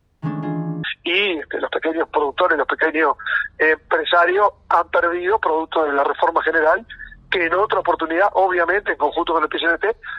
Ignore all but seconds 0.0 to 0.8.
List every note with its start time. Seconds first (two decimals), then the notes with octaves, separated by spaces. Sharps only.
0.22 D#3 E3 G#3 A3 C#4 D4
0.42 D4 D#4 F4 G#4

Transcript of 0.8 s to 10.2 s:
y este, los pequeños productores, los pequeño empresario han perdido producto de la reforma general que en otra oportunidad, obviamente, en conjunto con el PCNT,